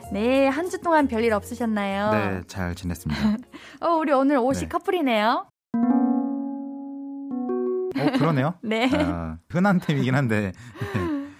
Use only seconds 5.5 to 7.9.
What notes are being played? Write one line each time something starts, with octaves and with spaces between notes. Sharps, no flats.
A#3
B3
C#4
B3
F#4
F#4